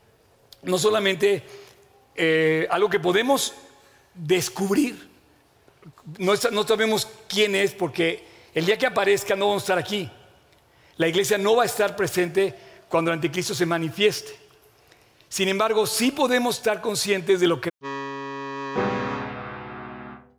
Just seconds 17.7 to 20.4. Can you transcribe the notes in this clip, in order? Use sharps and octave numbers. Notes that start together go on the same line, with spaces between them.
C#3
C#2 G#2 B2 G3 B3